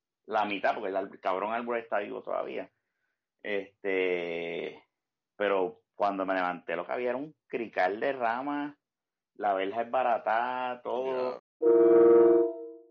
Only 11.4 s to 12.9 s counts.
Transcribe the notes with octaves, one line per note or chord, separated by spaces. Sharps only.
E4 F4 A#4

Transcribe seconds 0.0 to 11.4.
La mitad, porque el, cabrón árbol está vivo todavía. Este, pero cuando me levanté lo que había era un crical de ramas, la verja es barata, todo.